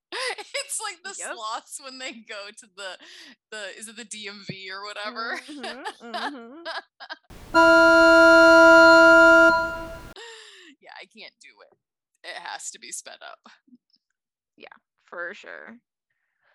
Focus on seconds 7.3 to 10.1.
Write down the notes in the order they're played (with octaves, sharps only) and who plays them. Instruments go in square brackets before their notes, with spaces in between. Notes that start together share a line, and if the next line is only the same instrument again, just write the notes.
[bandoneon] E4 F6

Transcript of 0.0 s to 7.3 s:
it's like the yep. sloths when they go to the the is it the DMV or whatever? Mm-hmm, mm-hmm.